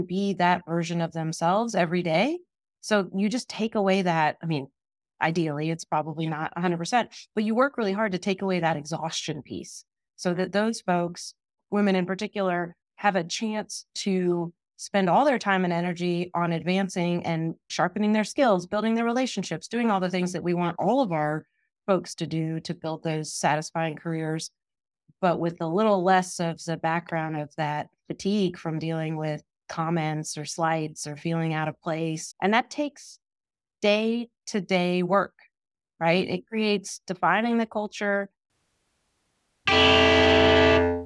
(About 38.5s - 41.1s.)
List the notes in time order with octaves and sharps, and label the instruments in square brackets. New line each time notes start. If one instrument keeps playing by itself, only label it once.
[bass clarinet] F2 [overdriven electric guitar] E4 G4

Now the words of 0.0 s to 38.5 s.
be that version of themselves every day. So you just take away that. I mean, ideally, it's probably not 100%, but you work really hard to take away that exhaustion piece so that those folks, women in particular, have a chance to spend all their time and energy on advancing and sharpening their skills, building their relationships, doing all the things that we want all of our folks to do to build those satisfying careers but with a little less of the background of that fatigue from dealing with comments or slights or feeling out of place. And that takes day to day work, right? It creates defining the culture,